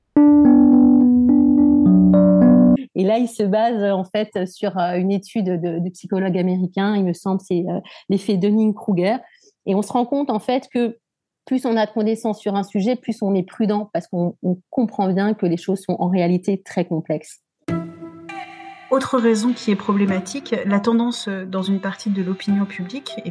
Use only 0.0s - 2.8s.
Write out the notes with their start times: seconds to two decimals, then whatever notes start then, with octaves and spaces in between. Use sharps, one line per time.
0.17 D4
0.45 B3
0.73 B3
1.01 B3
1.29 D4
1.58 D4
1.86 F#3
2.14 D5
2.42 B3